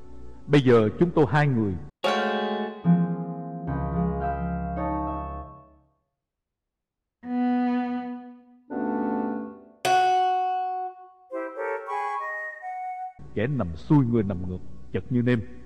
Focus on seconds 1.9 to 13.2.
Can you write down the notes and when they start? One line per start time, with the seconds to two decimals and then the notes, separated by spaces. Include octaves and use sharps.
2.04 G#3 A3 F#4 C#5 F5 G5
2.84 E3 F3 G#3 A#3 C4
3.67 C#2 G5 B5
3.92 F3 G#3
4.20 F5 G5 B5 E6
4.76 D#4 C#5 A5
5.07 E5
7.27 B3
8.71 D2 G2 A3 B3 C#4 D4
9.85 F#4
11.31 E4 G4 C5
11.55 G4 A4 A#4 C#5
11.87 G#4 G5 B5 C#6
12.18 D#5
12.61 F#5